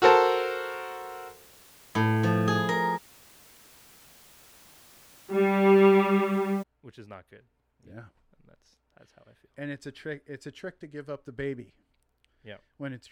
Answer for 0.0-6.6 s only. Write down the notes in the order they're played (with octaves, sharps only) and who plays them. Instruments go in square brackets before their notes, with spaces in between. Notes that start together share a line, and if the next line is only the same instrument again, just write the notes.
[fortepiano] F#4 A4 A#4 C5 A5
[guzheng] A2
F3
G#4
A#4
[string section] G3